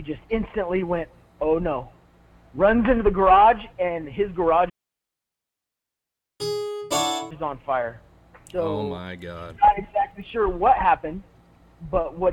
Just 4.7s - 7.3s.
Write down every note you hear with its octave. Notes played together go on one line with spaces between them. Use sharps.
G#4
D4 E4 A4 C#5 F#5